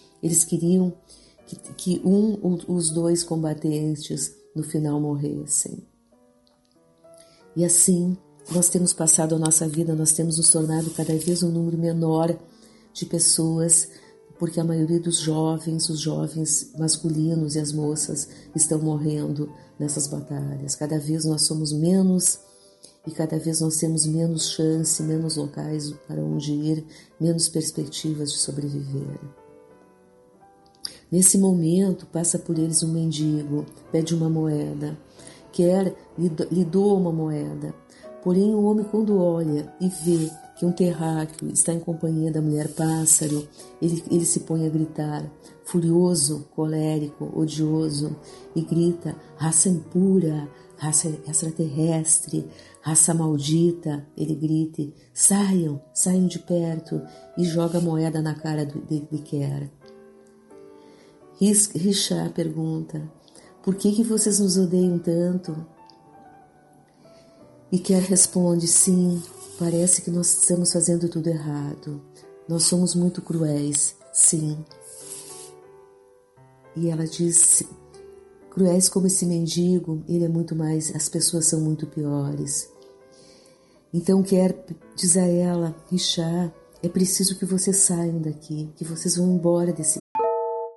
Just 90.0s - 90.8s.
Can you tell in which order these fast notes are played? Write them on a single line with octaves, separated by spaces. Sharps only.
A5 A#4 E5